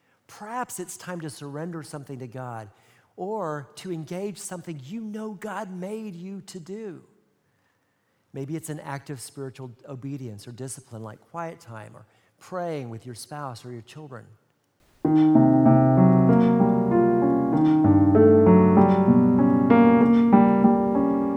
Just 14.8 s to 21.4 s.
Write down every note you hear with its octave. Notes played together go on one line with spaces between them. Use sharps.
D#3
C3
C3
F#3
A#3
G3
F4
C#4
D#3
G2
A3
F#3
G3
B2
C#4
A#3
A#3
G3
G3
C#4